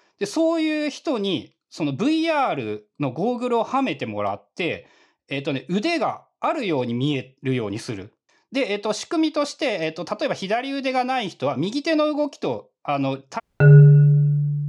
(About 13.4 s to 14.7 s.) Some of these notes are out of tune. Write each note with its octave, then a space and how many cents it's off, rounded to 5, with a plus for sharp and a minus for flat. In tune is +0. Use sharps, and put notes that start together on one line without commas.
D3 -10 G#4 +0